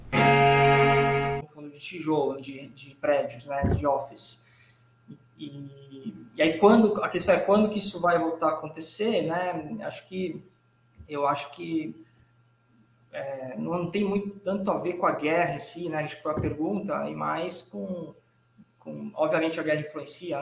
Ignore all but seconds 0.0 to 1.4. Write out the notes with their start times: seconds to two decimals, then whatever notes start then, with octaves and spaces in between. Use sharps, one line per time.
0.11 C#3 A#3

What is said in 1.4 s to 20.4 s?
um fundo de tijolo, de, de prédios, né, de office. E, e, aí quando a questão é quando que isso vai voltar a acontecer, né? Acho que eu acho que é, não tem muito tanto a ver com a guerra em si, né? Acho que foi a pergunta e mais com, com obviamente a guerra influencia,